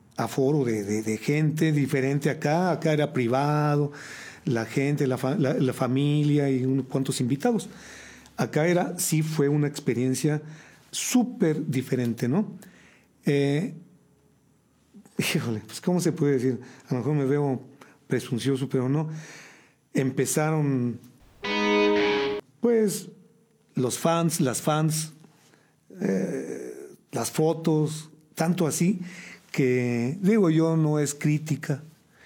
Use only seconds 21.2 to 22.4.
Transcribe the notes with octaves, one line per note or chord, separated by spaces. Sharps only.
G#3 B3 D#4
G2 C#3